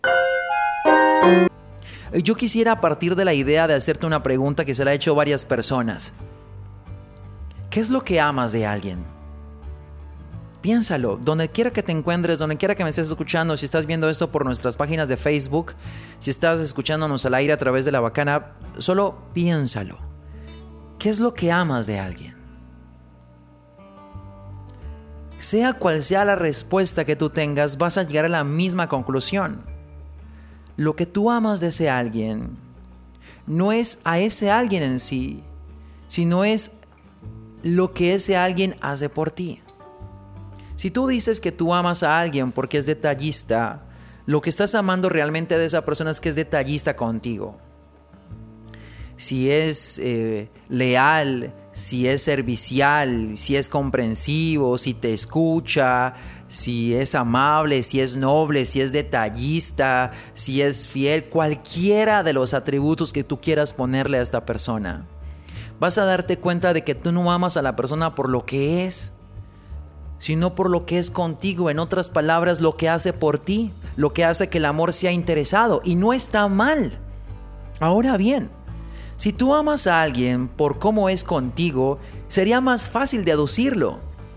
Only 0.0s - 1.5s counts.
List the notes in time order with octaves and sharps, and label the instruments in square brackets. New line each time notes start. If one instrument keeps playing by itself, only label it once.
[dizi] C5 [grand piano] F5 F#6
[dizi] G#5
[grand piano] D#4 G4 C5 [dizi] A#5
[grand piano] F#3 F4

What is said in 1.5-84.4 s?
Yo quisiera partir de la idea de hacerte una pregunta que se la ha hecho varias personas. ¿Qué es lo que amas de alguien? Piénsalo, donde quiera que te encuentres, donde quiera que me estés escuchando, si estás viendo esto por nuestras páginas de Facebook, si estás escuchándonos al aire a través de la bacana, solo piénsalo. ¿Qué es lo que amas de alguien? Sea cual sea la respuesta que tú tengas, vas a llegar a la misma conclusión. Lo que tú amas de ese alguien no es a ese alguien en sí, sino es lo que ese alguien hace por ti. Si tú dices que tú amas a alguien porque es detallista, lo que estás amando realmente de esa persona es que es detallista contigo. Si es eh, leal, si es servicial, si es comprensivo, si te escucha, si es amable, si es noble, si es detallista, si es fiel, cualquiera de los atributos que tú quieras ponerle a esta persona. Vas a darte cuenta de que tú no amas a la persona por lo que es, sino por lo que es contigo. En otras palabras, lo que hace por ti, lo que hace que el amor sea interesado. Y no está mal. Ahora bien, si tú amas a alguien por cómo es contigo, sería más fácil deducirlo.